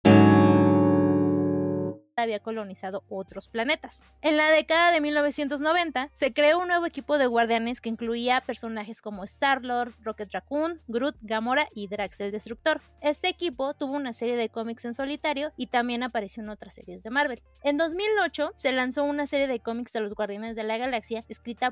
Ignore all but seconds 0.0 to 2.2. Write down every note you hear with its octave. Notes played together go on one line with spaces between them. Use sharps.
G#2 D3 F#3 C#4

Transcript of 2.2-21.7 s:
había colonizado otros planetas. En la década de 1990 se creó un nuevo equipo de guardianes que incluía personajes como Star-Lord, Rocket Raccoon, Groot, Gamora y Drax el Destructor. Este equipo tuvo una serie de cómics en solitario y también apareció en otras series de Marvel. En 2008 se lanzó una serie de cómics de los Guardianes de la Galaxia escrita